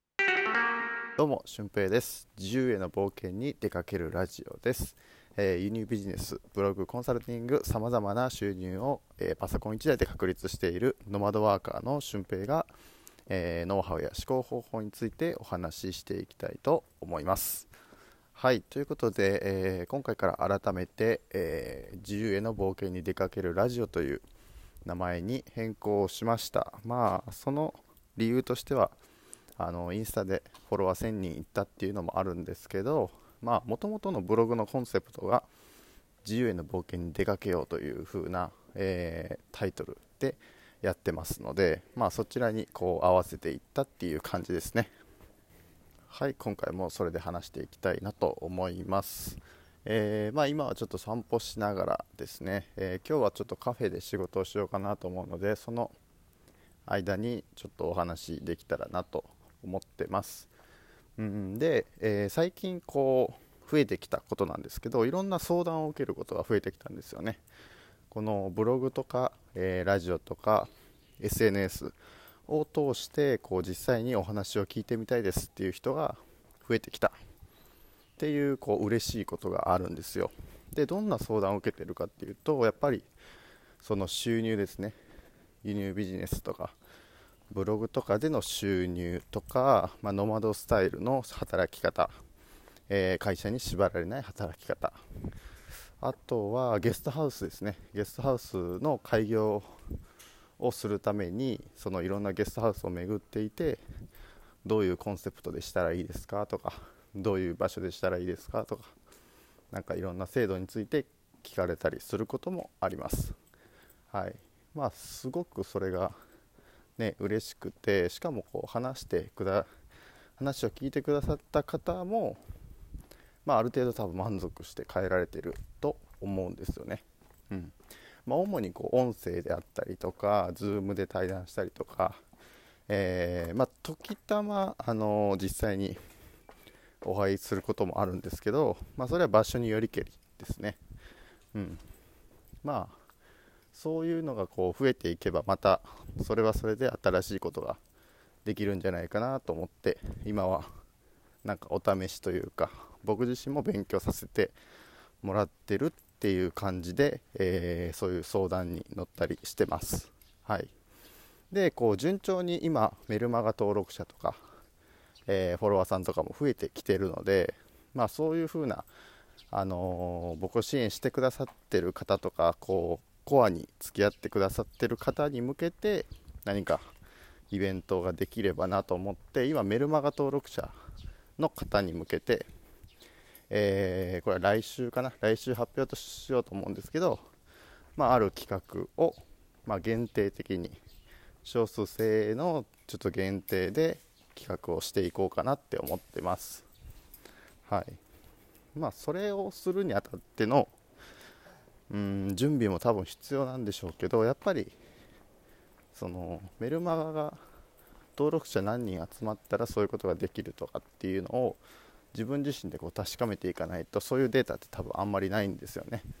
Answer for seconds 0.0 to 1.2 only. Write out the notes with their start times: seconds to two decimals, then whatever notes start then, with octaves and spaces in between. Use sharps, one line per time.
0.19 G4
0.28 F#4
0.37 G4
0.46 A3
0.55 A#3